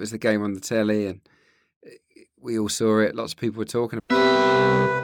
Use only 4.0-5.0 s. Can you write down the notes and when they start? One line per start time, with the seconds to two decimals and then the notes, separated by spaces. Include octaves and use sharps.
4.10 C2 B3 C4 G4 B4 E5